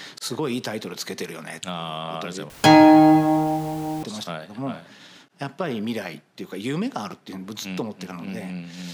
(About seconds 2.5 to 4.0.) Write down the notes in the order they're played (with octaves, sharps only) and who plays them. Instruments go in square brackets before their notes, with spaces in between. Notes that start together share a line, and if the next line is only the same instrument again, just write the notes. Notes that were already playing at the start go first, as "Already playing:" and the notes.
[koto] D#3 G#5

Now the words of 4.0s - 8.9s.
したけども、うございます。はいはいやっぱり未来っていうか夢があるっていうのをずっと思ってるので。